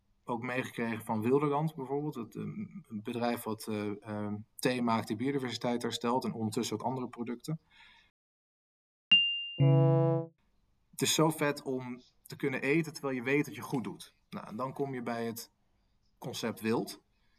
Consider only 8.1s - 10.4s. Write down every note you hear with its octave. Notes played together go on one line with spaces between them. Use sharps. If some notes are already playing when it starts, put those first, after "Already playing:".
F7
C#3 E3